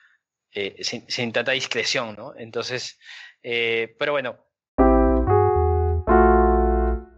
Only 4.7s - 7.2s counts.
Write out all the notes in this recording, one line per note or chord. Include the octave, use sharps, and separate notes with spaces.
A1 C4 E4 G4
A#1
G2 F#4 G#4
E2
A#1 A3 F4 F#4